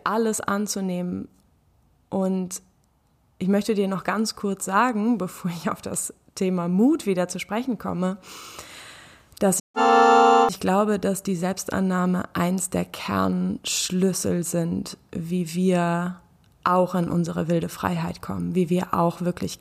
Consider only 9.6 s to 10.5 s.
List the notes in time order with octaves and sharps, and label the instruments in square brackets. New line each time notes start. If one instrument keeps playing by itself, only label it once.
[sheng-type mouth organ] A#3 C4 A4 F6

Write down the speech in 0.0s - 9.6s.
alles anzunehmen. Und ich möchte dir noch ganz kurz sagen, bevor ich auf das Thema Mut wieder zu sprechen komme, dass